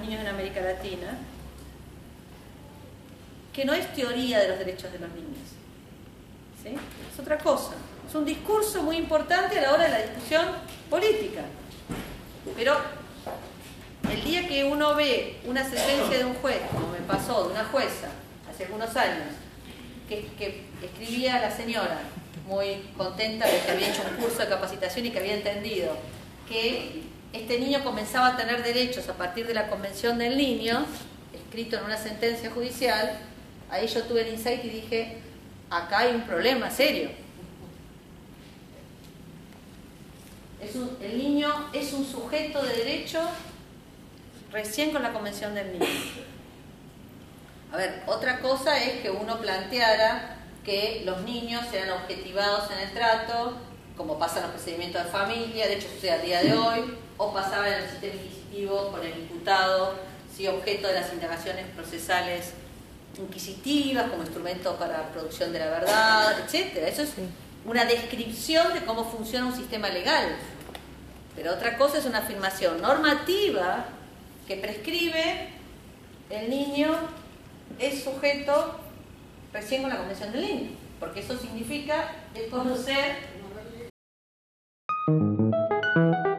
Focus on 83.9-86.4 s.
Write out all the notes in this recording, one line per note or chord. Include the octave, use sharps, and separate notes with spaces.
D#6
D#3
G#2
A2
E5
G#4
F#6
E3
F#5
G4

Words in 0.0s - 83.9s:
niños en América Latina, que no es teoría de los derechos de los niños. ¿sí? Es otra cosa. Es un discurso muy importante a la hora de la discusión política. Pero el día que uno ve una sentencia de un juez, como me pasó, de una jueza, hace algunos años, que, escribía a la señora, muy contenta de que había hecho un curso de capacitación y que había entendido que este niño comenzaba a tener derechos a partir de la Convención del Niño, escrito en una sentencia judicial, ahí yo tuve el insight y dije, acá hay un problema serio el niño es un sujeto de derecho recién con la Convención del Niño. A ver, otra cosa es que uno planteara que los niños sean objetivados en el trato, como pasa en los procedimientos de familia, de hecho sucede al día de hoy, o pasaba en el sistema inquisitivo con el imputado, si objeto de las indagaciones procesales inquisitivas como instrumento para producción de la verdad, etc. Eso es una descripción de cómo funciona un sistema legal. Pero otra cosa es una afirmación normativa que prescribe el niño es sujeto recién con la Convención del Niño, porque eso significa el conocer